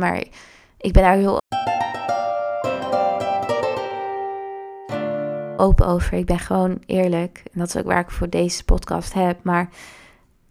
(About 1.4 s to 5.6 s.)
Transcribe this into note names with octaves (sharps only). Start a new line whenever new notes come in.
E5 G5
F5 A5
G5 A#5
E5 G5
D5 F5
F2 E3 G3 C4 C5 E5
G5
D5 F5
E5 G5
E5
A#4 D5
A4 C5
G4 A#4
D3 A3 D4 F4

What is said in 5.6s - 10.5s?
open over. Ik ben gewoon eerlijk. En dat is ook waar ik voor deze podcast heb. Maar